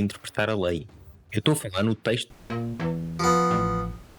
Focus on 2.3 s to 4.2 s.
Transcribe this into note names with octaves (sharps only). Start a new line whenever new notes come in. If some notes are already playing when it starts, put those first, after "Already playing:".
A#2
E2
F3 B3
A1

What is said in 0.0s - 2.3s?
interpretar a lei. Eu estou a falar no texto